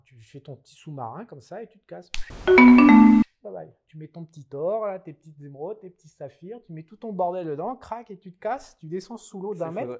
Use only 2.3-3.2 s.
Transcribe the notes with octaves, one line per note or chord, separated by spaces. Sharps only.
F#4
B3
B3
D4
A3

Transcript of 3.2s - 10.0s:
Bye bye. Tu mets ton petit or, là, tes petites émeraudes, tes petits saphirs, tu mets tout ton bordel dedans, crac et tu te casses. Tu descends sous l'eau d'un mètre.